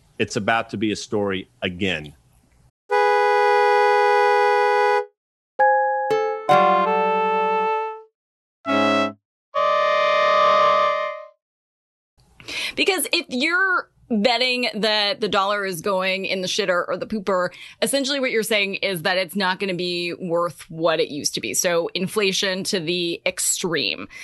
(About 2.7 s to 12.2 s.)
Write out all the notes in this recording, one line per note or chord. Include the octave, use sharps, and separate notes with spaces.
G#4 B4
C5 G#5 G#6
A4
F#3 G3 F4 D5 F#5
A4
G#2 C#4 E5
D5 D#5 C6